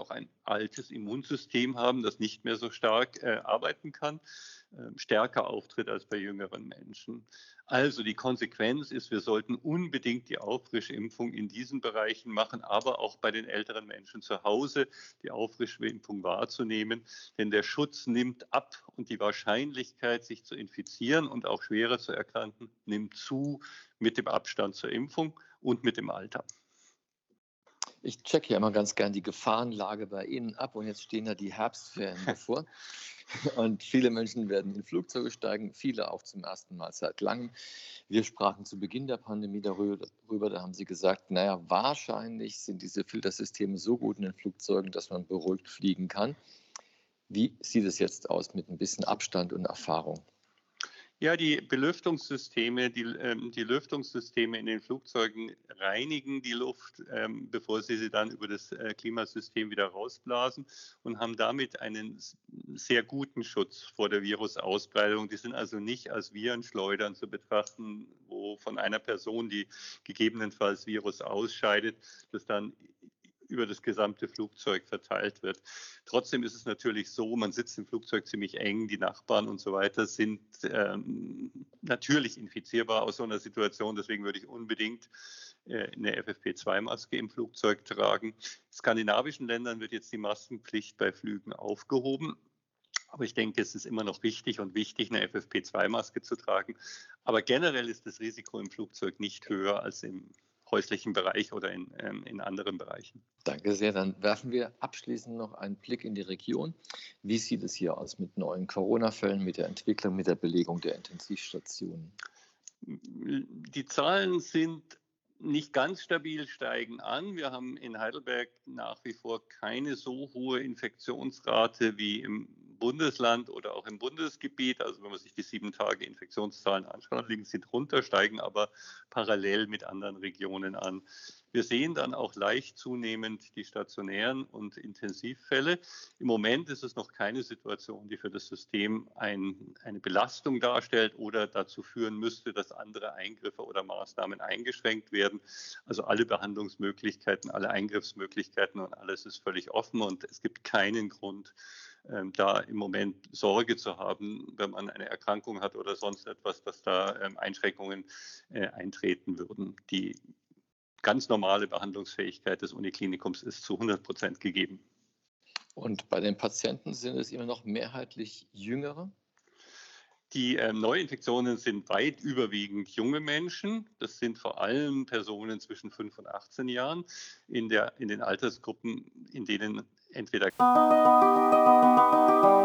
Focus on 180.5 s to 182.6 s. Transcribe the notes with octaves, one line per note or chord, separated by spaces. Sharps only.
B3
D#4
D#5
B3
G4
D#4
D#5
B3
B3
B3
D#4
G4
G3